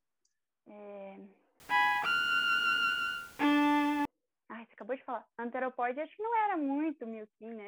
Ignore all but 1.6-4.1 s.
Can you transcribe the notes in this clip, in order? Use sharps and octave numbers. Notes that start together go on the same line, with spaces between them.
G#5 B5
F6 F#6
D4 A5